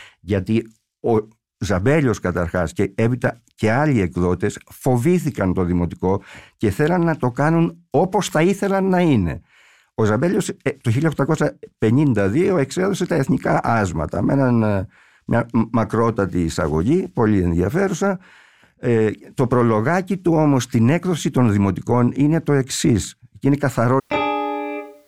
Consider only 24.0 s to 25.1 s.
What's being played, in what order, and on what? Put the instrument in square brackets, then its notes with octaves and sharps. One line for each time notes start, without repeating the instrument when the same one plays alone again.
[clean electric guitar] D4 G#4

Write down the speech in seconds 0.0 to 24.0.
γιατί ο Ζαμπέλιος καταρχάς και έπειτα και άλλοι εκδότες φοβήθηκαν το δημοτικό και θέλαν να το κάνουν όπως θα ήθελαν να είναι. Ο Ζαμπέλιος ε, το 1852 εξέδωσε τα εθνικά άσματα με έναν, ε, μια μακρότατη εισαγωγή, πολύ ενδιαφέρουσα Ε, το προλογάκι του όμως στην έκδοση των δημοτικών είναι το εξής και είναι καθαρό